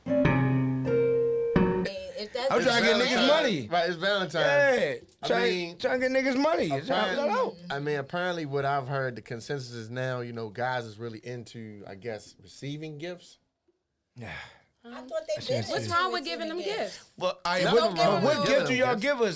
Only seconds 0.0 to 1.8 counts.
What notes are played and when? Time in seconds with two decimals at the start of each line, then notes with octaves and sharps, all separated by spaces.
0.06 C4 C#4 D5
0.25 C3 G#4
0.85 A#4 C5 A5
1.56 F#3